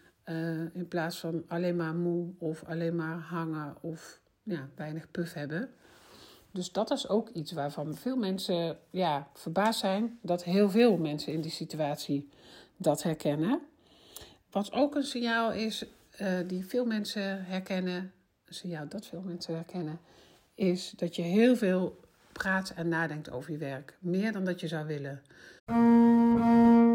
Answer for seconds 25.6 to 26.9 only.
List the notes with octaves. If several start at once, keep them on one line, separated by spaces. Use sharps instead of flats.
A#3
A#3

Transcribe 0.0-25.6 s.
Uh, in plaats van alleen maar moe of alleen maar hangen of ja, weinig puff hebben. Dus dat is ook iets waarvan veel mensen ja, verbaasd zijn dat heel veel mensen in die situatie dat herkennen. Wat ook een signaal is uh, die veel mensen herkennen, een signaal dat veel mensen herkennen, is dat je heel veel praat en nadenkt over je werk. Meer dan dat je zou willen.